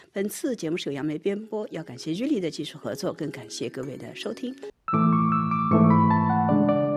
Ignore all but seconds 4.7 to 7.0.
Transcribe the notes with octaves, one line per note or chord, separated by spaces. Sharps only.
E6
A2 E3 A3 D6
C#6
E6
D6
G#2 E3 A3 C#6
B5
A5
F#5
C#3 G#3 D4 D5
D5